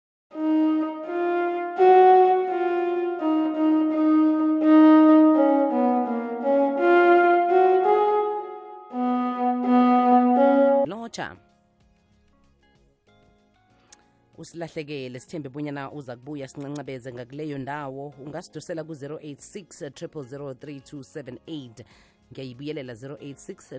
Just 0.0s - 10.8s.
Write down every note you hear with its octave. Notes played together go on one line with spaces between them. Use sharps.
D#4
F4
F#4
F4
D#4
D#4
D#4
D#4
C#4
B3
A#3
C#4
F4
F#4
G#4
B3
B3
C#4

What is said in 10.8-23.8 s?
lotsha usilahlekele sithembe bonyana uza kubuya sincancabeze ngakuleyo ndawo. Ungasidosela ku-086 3278 ngiyayibuyelela 086